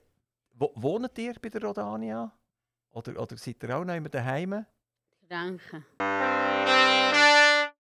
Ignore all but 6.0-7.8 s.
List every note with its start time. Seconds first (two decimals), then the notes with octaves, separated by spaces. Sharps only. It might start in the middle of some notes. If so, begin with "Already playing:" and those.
Already playing: G2 G3
6.19 C4
6.66 C4
7.12 D4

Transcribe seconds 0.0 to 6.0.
Wo, wohnt ihr bei der Rodania? Oder, oder seid ihr auch noch immer daheim? Kränken.